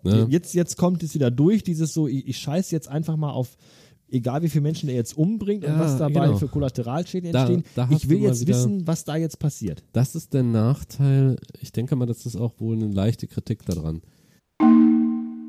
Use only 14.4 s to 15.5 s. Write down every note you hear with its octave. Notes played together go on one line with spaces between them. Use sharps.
A#3 D#4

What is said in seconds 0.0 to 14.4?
Ne? Jetzt, jetzt kommt es wieder durch, dieses so, ich, ich scheiß jetzt einfach mal auf, egal wie viele Menschen er jetzt umbringt und Ja, was dabei genau. für Kollateralschäden Da- entstehen. da ich will jetzt wieder- wissen, was da jetzt passiert. Das ist der Nachteil, ich denke mal, das ist auch wohl eine leichte Kritik daran.